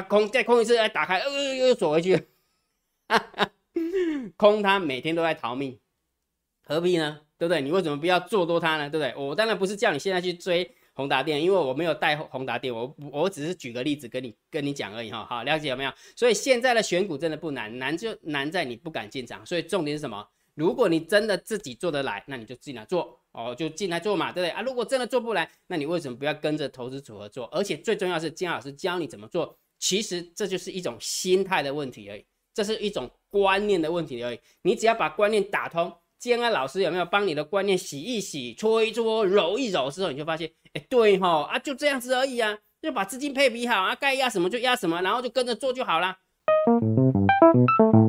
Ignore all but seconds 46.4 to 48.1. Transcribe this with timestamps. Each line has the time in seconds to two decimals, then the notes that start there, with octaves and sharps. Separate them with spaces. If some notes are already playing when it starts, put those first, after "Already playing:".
46.48 D#5
46.67 A#3
46.82 A2
46.97 C3
47.15 G2
47.29 G5
47.42 E4
47.54 B2
47.68 E6
47.79 A3
47.93 A2